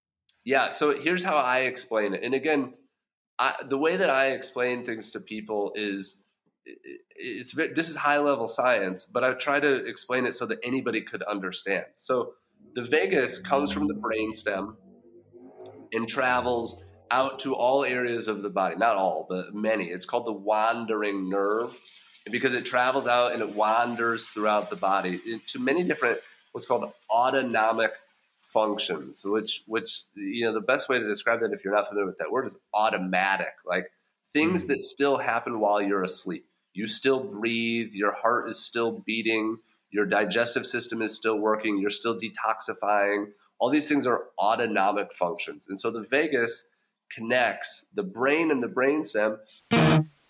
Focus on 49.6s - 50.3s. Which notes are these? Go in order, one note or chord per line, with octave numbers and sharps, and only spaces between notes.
D#3 E3 A#3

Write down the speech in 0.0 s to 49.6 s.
Yeah. So here's how I explain it. And again, I, the way that I explain things to people is it's this is high level science, but I try to explain it so that anybody could understand. So the vagus comes from the brainstem and travels out to all areas of the body. Not all, but many. It's called the wandering nerve because it travels out and it wanders throughout the body to many different what's called autonomic functions, which which you know the best way to describe that if you're not familiar with that word is automatic, like things mm-hmm. that still happen while you're asleep. You still breathe, your heart is still beating, your digestive system is still working, you're still detoxifying. All these things are autonomic functions. And so the vagus connects the brain and the brainstem